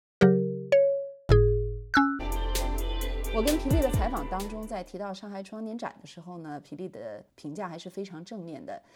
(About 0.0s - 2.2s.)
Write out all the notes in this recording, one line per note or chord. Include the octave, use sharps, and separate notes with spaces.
C#3 F#3 G4 A#4
C#5
G1 A2 G#4
C#4 E6 F#6